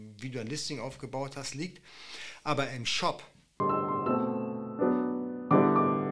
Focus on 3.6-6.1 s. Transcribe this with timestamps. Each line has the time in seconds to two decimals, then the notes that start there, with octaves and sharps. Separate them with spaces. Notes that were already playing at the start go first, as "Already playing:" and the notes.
Already playing: D3 G3 D4 C6
3.69 E6
3.88 C6
4.06 B2 A3 C4 E6
4.79 F#3 B3 D4
5.51 D3 G3 B3 E4 D6
5.76 D6